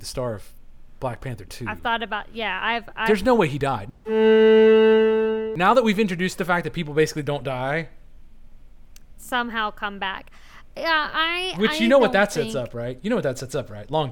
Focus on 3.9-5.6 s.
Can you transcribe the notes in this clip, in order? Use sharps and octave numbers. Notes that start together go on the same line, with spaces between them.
A3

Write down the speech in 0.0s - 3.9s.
the star of Black Panther 2. I've thought about. Yeah, I've, I've There's no way he died.